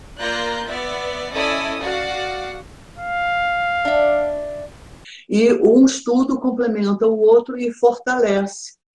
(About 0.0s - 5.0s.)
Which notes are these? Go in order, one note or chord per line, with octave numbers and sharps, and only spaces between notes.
A#3 F4 D5 A#5 F#6 G6
B3 D5 E5
C#4 E4 A4 D5 D#5 D#6
F#4 D5 F5 F#5
F5
D4 E5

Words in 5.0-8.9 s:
E um estudo complementa o outro e fortalece